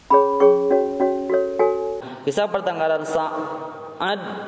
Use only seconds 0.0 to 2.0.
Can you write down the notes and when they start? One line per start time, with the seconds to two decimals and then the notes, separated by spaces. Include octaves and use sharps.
0.10 C#4 G#4 C#5 B5
0.40 C#4 G#4 C#5 C#6
0.70 C#4 F#4 C#5
1.00 C#4 F#4 C#5
1.30 F#4 A4 C#5
1.59 F#4 A4 C#5 G#5